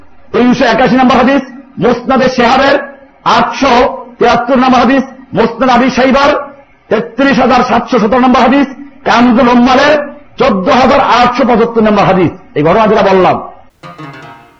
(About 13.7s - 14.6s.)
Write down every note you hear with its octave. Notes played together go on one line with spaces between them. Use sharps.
F2 F3
D#3
C#3
C3
A#2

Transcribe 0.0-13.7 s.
তিনশো একাশি নম্বর হাদিস মুসনাদের শেহাবের আটশো তিয়াত্তর নম্বর হাদিস, মুসনাদ আবি সাইবার তেত্রিশ হাজার সাতশো সতেরো নম্বর হাদিস, কামজুল উম্মালের চোদ্দ হাজার আটশো পঁচাত্তর নম্বর হাদিস। এই ঘটনা যেটা বললাম